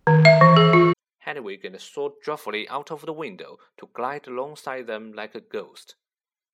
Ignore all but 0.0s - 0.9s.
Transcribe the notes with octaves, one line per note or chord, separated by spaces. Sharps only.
D#3
E5
E3
G#4
F4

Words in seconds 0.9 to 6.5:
Hedwig soared joyfully out of the window to glide alongside them like a ghost.